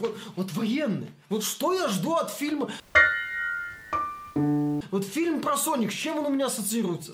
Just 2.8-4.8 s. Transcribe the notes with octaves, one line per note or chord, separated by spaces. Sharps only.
F6 F#6 A6 A#6 C7
D6
D3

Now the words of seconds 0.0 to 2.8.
Вот, вот военные. Вот что я жду от фильма?